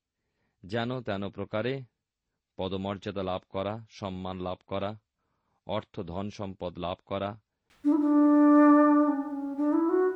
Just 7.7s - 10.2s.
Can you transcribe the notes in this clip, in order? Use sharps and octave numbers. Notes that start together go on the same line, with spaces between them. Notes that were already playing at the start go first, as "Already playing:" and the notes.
D4
E4
D4
C#4
D4
C#4
D4
E4
F#4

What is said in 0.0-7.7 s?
যেন তেন প্রকারে পদমর্যাদা লাভ করা, সম্মান লাভ করা, অর্থ ধন সম্পদ লাভ করা,